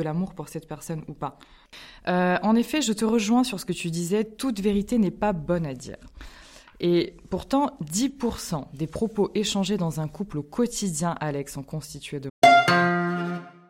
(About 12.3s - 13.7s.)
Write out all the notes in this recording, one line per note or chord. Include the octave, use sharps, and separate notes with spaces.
F5
F3